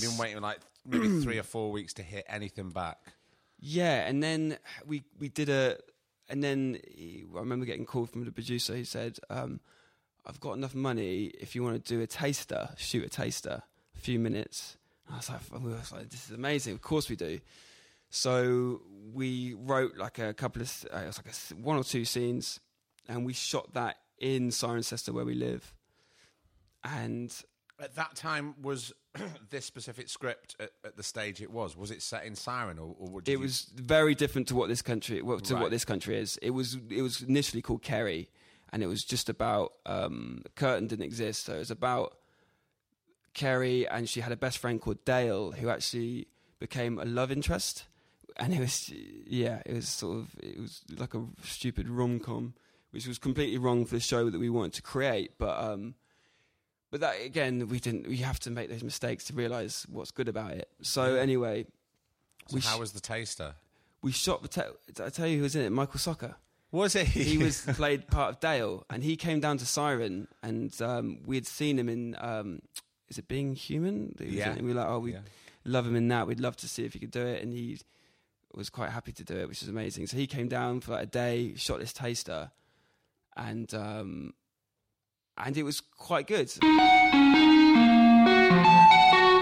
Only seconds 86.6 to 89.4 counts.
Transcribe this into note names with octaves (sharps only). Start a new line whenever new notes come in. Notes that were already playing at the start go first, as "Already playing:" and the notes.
D#4
F#5
C#4
D#4
A#3
F#4
F3
A5
F#5
F#4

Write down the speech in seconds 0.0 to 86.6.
You've been waiting like maybe three or four weeks to hear anything back. Yeah, and then we we did a, and then he, I remember getting called from the producer who said, um, "I've got enough money if you want to do a taster, shoot a taster, a few minutes." I was like, I was like, "This is amazing! Of course we do." So we wrote like a couple of, uh, it was like a one or two scenes, and we shot that in Cirencester where we live, and At that time, was this specific script at, at the stage it was? Was it set in Ciren, or, or would it you- was very different to what this country well, to Right. what this country is. It was it was initially called Kerry, and it was just about um, Kurtan didn't exist, so it was about Kerry, and she had a best friend called Dale, who actually became a love interest, and it was yeah, it was sort of it was like a stupid rom com, which was completely wrong for the show that we wanted to create, but. um but that again, we didn't. We have to make those mistakes to realize what's good about it. So anyway, So we how sh- was the taster? we shot the. Did I tell you who was in it? Michael Socha. Was it? He was played part of Dale, and he came down to Ciren, and um, we had seen him in. Um, is it Being Human? Yeah. We were like, oh, we Yeah. love him in that. We'd love to see if he could do it, and he was quite happy to do it, which is amazing. So he came down for like a day, shot this taster, and um, and it was quite good.